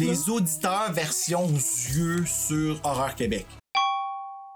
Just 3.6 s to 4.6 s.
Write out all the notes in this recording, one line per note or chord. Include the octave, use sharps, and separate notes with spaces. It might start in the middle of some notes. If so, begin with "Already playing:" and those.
G5 C#6